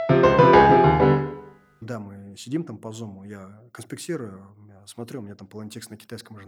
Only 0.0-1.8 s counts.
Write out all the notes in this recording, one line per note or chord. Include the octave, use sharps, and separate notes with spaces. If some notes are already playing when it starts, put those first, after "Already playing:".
Already playing: E5
C3 F3
C#2 C5
C3 F3 B4
C#2 G#4
C3 F3
D#2
D3 G3 B3